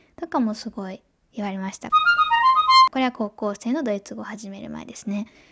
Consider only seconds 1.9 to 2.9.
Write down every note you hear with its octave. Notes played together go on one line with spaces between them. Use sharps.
D#6
F6
D#6
A#5
C6
D#6
C6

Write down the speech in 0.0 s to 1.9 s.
とかもすごい言われました。